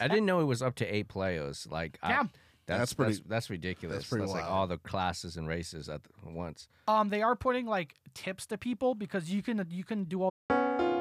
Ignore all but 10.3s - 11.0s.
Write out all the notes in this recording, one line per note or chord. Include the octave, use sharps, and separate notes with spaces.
B3 C#4
F4